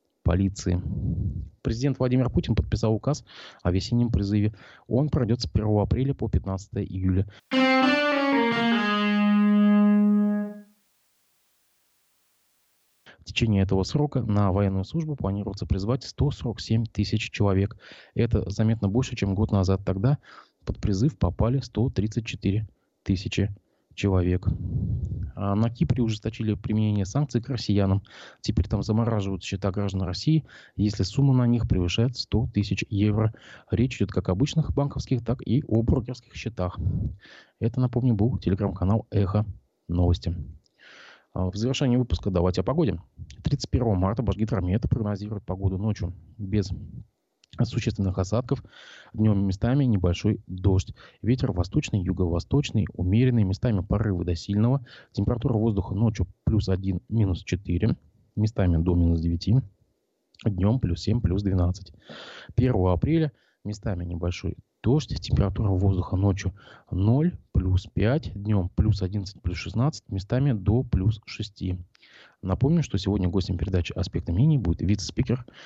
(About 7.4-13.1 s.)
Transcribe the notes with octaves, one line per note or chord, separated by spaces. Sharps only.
C4
D4
C#4
A#3
A#3
G#3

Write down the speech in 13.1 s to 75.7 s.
В течение этого срока на военную службу планируется призвать 147 тысяч человек. Это заметно больше, чем год назад. Тогда под призыв попали 134 тысячи человек. А на Кипре ужесточили применение санкций к россиянам. Теперь там замораживают счета граждан России, если сумма на них превышает 100 тысяч евро. Речь идет как о обычных банковских, так и о брокерских счетах. Это, напомню, был телеграм-канал «Эхо новости». А в завершении выпуска давайте о погоде. 31 марта Башгидромет прогнозирует погоду ночью без существенных осадков. Днем местами небольшой дождь. Ветер восточный, юго-восточный, умеренный, местами порывы до сильного. Температура воздуха ночью плюс 1, минус 4, местами до минус 9. Днем плюс 7, плюс 12. 1 апреля местами небольшой дождь, температура воздуха ночью 0, плюс 5, днем плюс 11, плюс 16, местами до плюс 6. Напомню, что сегодня гостем передачи «Аспекты мнений» будет вице-спикер